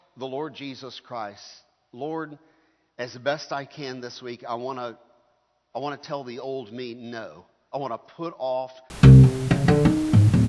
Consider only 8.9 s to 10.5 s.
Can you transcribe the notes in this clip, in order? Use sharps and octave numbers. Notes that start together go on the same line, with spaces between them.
C2
C3
C#3
D3
D#4
G#2
D1